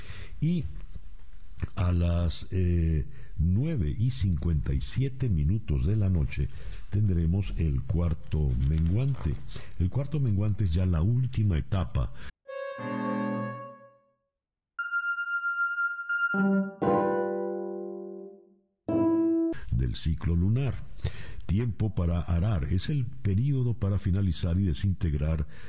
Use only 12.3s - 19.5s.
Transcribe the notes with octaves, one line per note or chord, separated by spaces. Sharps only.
C5 C#5
B2 G#3 D4 C#5
F6
F6
G3
G3 F4 B4
E4